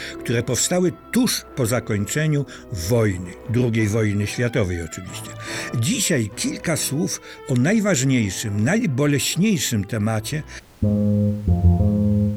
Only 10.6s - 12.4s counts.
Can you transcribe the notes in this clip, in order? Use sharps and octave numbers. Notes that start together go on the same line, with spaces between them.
G#2
F2
F2
G#2